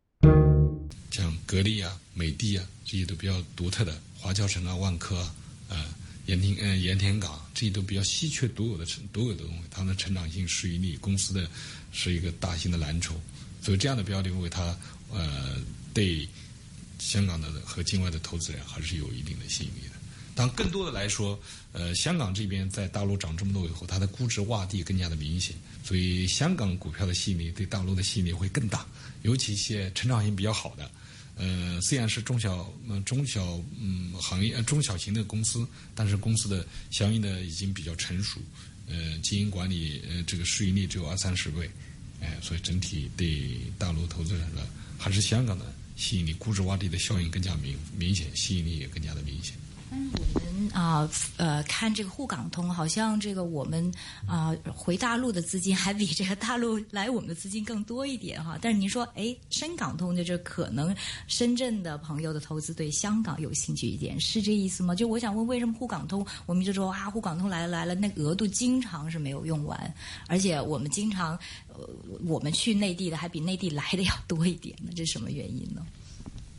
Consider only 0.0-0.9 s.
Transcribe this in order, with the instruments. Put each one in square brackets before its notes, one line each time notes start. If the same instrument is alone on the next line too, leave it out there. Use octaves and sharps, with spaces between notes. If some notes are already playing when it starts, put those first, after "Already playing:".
[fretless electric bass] D2 D#3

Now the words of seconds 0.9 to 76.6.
像格力啊、美的啊这些都比较独特的，华侨城啊、万科啊、呃盐田呃盐田港这些都比较稀缺独有的成独有的东西，它们的成长性、市盈率、公司的是一个大型的蓝筹，所以这样的标的物它呃对香港的和境外的投资人还是有一定的吸引力的。当更多的来说，呃，香港这边在大陆涨这么多以后，它的估值洼地更加的明显，所以香港股票的吸引力对大陆的吸引力会更大，尤其一些成长性比较好的。呃，虽然是中小嗯中小嗯行业中小型的公司，但是公司的相应的已经比较成熟，呃，经营管理呃这个市盈率只有二三十倍，哎，所以整体对大陆投资者的还是香港的吸引力，估值洼地的效应更加明明显，吸引力也更加的明显。啊，呃，看这个沪港通，好像这个我们啊回大陆的资金还比这个大陆来我们的资金更多一点哈。但是您说，哎，深港通就是可能深圳的朋友的投资对香港有兴趣一点，是这意思吗？就我想问，为什么沪港通我们就说啊，沪港通来了来了，那额度经常是没有用完，而且我们经常呃我们去内地的还比内地来的要多一点呢？这是什么原因呢？